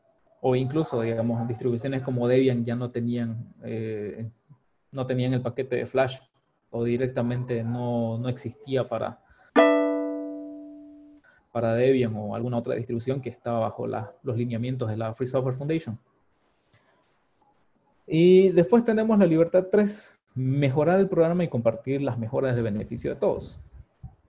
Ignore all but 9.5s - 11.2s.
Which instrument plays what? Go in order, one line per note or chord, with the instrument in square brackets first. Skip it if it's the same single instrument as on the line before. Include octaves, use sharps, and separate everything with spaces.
[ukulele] D4 B4 E5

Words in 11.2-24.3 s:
para Debian o alguna otra distribución que estaba bajo los lineamientos de la Free Software Foundation. Y después tenemos la libertad 3, mejorar el programa y compartir las mejoras de beneficio de todos.